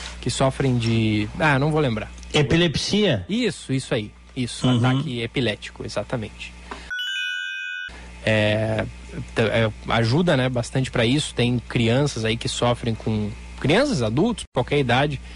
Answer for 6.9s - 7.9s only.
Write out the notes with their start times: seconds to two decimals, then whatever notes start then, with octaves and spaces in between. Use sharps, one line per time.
6.91 F#6
6.99 F#7
7.07 G6
7.16 D#7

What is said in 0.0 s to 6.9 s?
que sofrem de. Ah, não vou lembrar Epilepsia? Isso, isso aí. Isso, uhum. ataque epilético, exatamente.